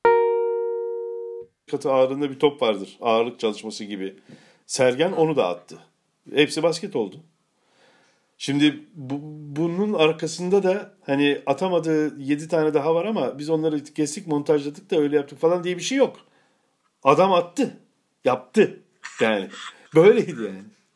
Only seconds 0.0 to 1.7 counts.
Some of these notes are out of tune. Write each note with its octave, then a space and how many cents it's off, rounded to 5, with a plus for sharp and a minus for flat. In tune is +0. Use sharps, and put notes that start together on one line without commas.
F#4 +0 A#4 +0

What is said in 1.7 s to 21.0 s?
katı ağırlığında bir top vardır. Ağırlık çalışması gibi. Sergen onu da attı. Hepsi basket oldu. Şimdi bu, bunun arkasında da hani atamadığı 7 tane daha var ama biz onları kestik montajladık da öyle yaptık falan diye bir şey yok. Adam attı. Yaptı. Yani böyleydi yani.